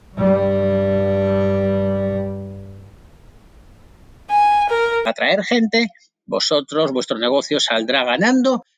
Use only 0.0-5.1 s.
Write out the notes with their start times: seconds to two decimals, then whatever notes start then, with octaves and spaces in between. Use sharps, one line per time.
0.15 G2 G3
4.30 G#5
4.69 A#4